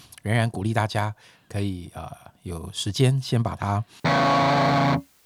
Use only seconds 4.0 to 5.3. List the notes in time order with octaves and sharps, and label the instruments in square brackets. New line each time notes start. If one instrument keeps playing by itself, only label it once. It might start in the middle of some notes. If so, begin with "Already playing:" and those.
[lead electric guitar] E2 C#3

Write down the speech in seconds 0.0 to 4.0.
仍然鼓励大家可以呃有时间先把它